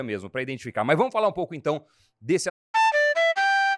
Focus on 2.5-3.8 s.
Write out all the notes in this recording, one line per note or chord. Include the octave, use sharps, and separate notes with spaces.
A5
D5
E5
G5